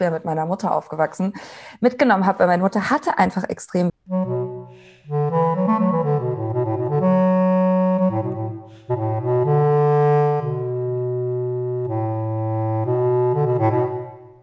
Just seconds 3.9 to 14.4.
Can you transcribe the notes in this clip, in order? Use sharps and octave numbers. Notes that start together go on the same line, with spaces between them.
F#3
B2
D3
E3
F#3
A3
F#3
E3
D3
B2
A2
B2
A2
B2
D3
F#3
F#3
A2
B2
A2
B2
A2
B2
D3
B2
A2
B2
D3
B2
A2
B2